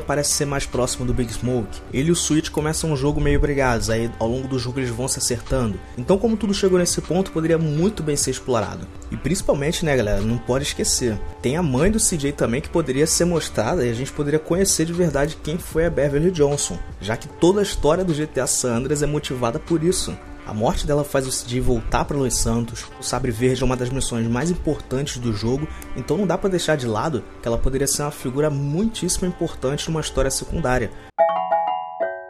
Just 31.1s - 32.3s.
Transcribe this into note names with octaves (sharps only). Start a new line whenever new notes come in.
E5 G#5
C#6
F#5 B5
E5 G#5
F#5 B5
F#4 C#5 E5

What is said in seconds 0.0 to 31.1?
parece ser mais próximo do Big Smoke, ele e o Switch começam um jogo meio brigados, aí ao longo do jogo eles vão se acertando, então como tudo chegou nesse ponto, poderia muito bem ser explorado. E principalmente, né galera, não pode esquecer, tem a mãe do CJ também que poderia ser mostrada e a gente poderia conhecer de verdade quem foi a Beverly Johnson, já que toda a história do GTA San Andreas é motivada por isso. A morte dela faz o CJ voltar para Los Santos. O Sabre Verde é uma das missões mais importantes do jogo, então não dá para deixar de lado que ela poderia ser uma figura muitíssimo importante numa história secundária,